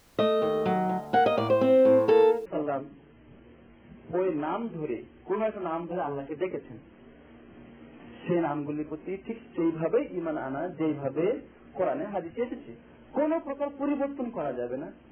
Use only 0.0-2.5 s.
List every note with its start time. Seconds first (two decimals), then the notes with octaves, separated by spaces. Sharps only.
0.19 A3 D#5
0.42 D#2
0.66 F#3
0.89 D2
1.13 A#3 F#5
1.26 D#5
1.37 A2 D5
1.50 C5
1.61 C4
1.85 A2
2.08 A#3 A4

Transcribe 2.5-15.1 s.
সাল্লাম ওই নাম ধরে, কোন একটা নাম ধরে আল্লাহকে দেখেছেন সেই নামগুলির প্রতি ঠিক সেইভাবে ইমান আনা যেভাবে কোরআনে হাদিসে এসেছে। কোন প্রকার পরিবর্তন করা যাবে না,